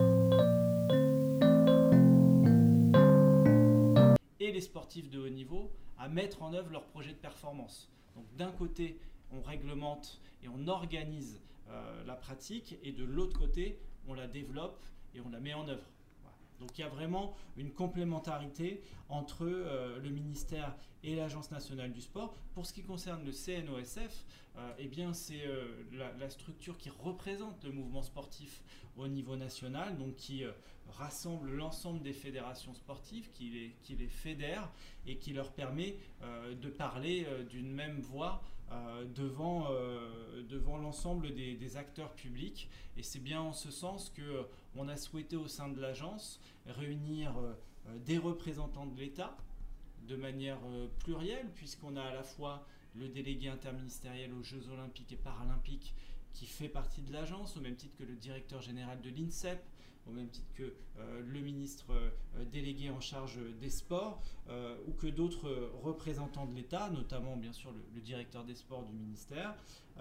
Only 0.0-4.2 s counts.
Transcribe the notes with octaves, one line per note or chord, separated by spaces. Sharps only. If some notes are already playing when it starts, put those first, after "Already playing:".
Already playing: A2 F3 C4 C5
C5
A#2 F3 A#3 D5
D3 A3 C4 C5
E3 A3 C4 D5
C5
C3 F3 A3 C4
A2 E3 A#3
D3 G3 C4 C5
A#2 A3 D4
C3 G3 A#3 D5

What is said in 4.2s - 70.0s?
et les sportifs de haut niveau à mettre en œuvre leurs projets de performance. Donc d'un côté, on réglemente et on organise euh, la pratique et de l'autre côté, on la développe et on la met en œuvre. Donc il y a vraiment une complémentarité entre euh, le ministère et l'Agence nationale du sport. Pour ce qui concerne le CNOSF, euh, eh bien c'est euh, la, structure qui représente le mouvement sportif au niveau national, donc qui rassemble l'ensemble des fédérations sportives, qui les, qui les fédère et qui leur permet de parler d'une même voix devant, devant l'ensemble des, des, acteurs publics. Et c'est bien en ce sens que on a souhaité au sein de l'agence réunir des représentants de l'État de manière euh, plurielle, puisqu'on a à la fois le délégué interministériel aux Jeux olympiques et paralympiques qui fait partie de l'agence, au même titre que le directeur général de l'INSEP, au même titre que euh, le ministre euh, délégué en charge des sports, ou que d'autres représentants de l'État, notamment bien sûr le, directeur des sports du ministère.